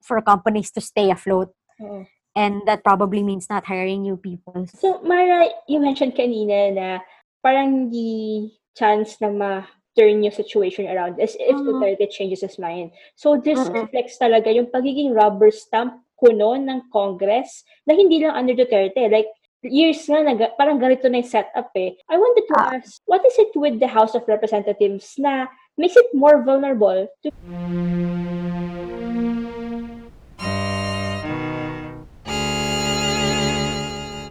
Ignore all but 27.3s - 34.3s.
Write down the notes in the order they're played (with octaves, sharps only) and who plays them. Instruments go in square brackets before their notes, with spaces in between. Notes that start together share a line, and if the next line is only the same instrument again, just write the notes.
[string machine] F3
A#3
[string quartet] G2 D#5 C6 F6
B2 D#3
D2 G#4 F6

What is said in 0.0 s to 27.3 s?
for companies to stay afloat. Oo. And that probably means not hiring new people. So, Mara, you mentioned kanina na parang the chance na ma-turn yung situation around is if Mhm. Duterte changes his mind. So, this Mm-mm. reflects talaga yung pagiging rubber stamp kuno ng Congress na hindi lang under Duterte. Like, years nga, nag- parang ganito na yung setup eh. I wanted to Ah. ask, what is it with the House of Representatives na makes it more vulnerable to